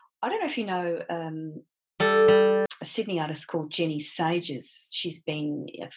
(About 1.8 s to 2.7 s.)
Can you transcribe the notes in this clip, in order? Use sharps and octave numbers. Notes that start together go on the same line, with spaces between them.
G3 A4
G3